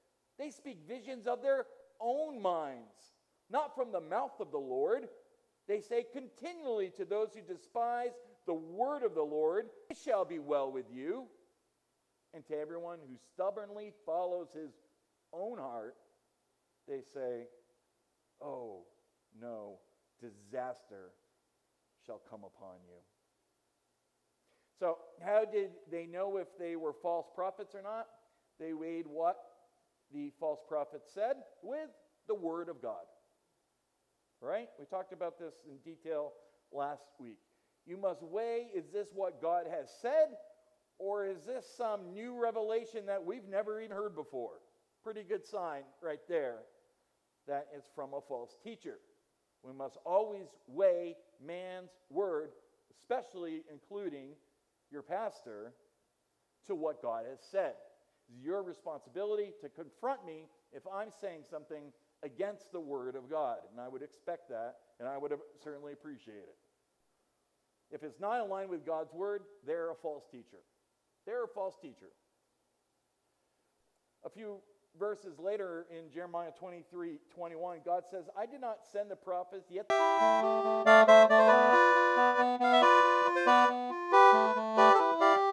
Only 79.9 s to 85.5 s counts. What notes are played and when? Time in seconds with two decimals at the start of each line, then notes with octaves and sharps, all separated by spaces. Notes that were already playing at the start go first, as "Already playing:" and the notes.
Already playing: G4 E5 G5
79.99 E4
80.21 A3
80.43 G4
80.64 A3
80.86 A3 D5 F5
81.07 A3 C5 E5
81.29 A3 D5
81.38 C5
81.47 B3 B4 D5
81.73 F4
81.95 F4
82.16 B3
82.38 B3
82.60 B3 F5
82.73 E5
82.81 F4 B4 D5
83.03 F4
83.25 F4
83.36 C5
83.46 B3 B4 D5
83.68 B3
83.90 F4
84.12 G4 B4
84.33 A3
84.55 A3
84.77 G4 B4 D5
84.95 A4
84.98 E4 B4
85.20 G4 D5 F5